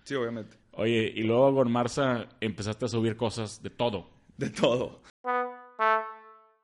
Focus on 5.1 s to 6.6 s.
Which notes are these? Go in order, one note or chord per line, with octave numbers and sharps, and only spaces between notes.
B3
A3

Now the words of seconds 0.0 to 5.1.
Sí, obviamente. Oye, y luego con Marza empezaste a subir cosas de todo. De todo.